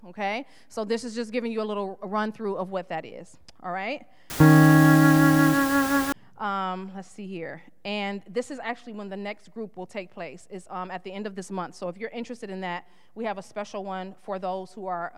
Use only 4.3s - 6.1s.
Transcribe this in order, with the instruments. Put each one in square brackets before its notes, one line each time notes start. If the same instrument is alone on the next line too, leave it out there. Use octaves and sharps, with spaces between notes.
[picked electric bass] D#3 [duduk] C#4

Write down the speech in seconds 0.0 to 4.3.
Okay, so this is just giving you a little run through of what that is. All right.